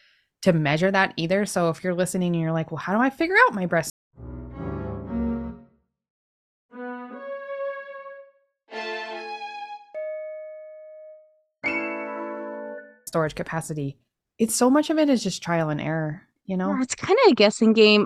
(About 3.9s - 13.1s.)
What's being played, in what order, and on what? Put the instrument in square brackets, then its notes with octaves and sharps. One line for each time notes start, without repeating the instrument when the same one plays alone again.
[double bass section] B1 E2
D2 G#2 E3 G3 C#4
C#2 F#3 A#3
[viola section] B3
C#5
[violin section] A3 F4 E5 A5
G#5
[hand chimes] D#5 C#7
[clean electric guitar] A3 C#4 [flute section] E4 [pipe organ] B4 D5 [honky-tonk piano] C7 C#7 E7